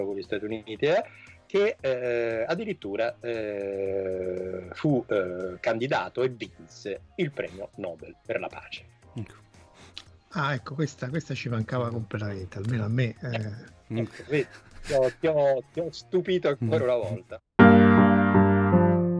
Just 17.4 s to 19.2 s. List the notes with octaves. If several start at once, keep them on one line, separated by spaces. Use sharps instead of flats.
G2 A#3
G2
G2
F3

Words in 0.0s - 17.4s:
con gli Stati Uniti, eh, che eh, addirittura eh, fu eh, candidato e vinse il premio Nobel per la pace. Ecco. Ah, ecco, questa, questa ci mancava completamente, almeno a me. Eh. Ecco, ti, ho, ti, ho, ti, ho, stupito ancora una volta.